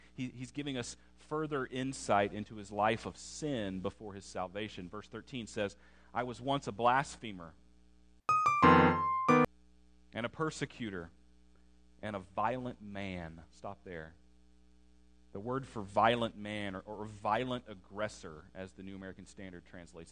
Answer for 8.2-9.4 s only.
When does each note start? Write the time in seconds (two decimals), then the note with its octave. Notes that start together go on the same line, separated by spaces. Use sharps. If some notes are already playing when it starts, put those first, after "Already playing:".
8.29 D#6
8.46 D6
8.63 F2 D#3 B3 C6
9.29 D#3 B3 D6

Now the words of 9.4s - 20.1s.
and a persecutor and a violent man. Stop there. The word for violent man or, or violent aggressor, as the New American Standard translates